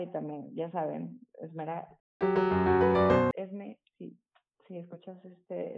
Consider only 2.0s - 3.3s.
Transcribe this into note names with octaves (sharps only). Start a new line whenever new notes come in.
F#3 G4
F#3
F#2
F#2 F#4
F#3 B4
F#2 D5
B2 C5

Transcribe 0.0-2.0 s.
y también, ya saben, Esmera,